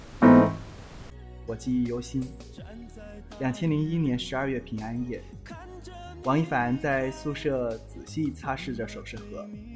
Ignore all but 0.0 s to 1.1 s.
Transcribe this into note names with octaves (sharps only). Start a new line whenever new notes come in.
G#2 E3 A3 B3 C4 D#4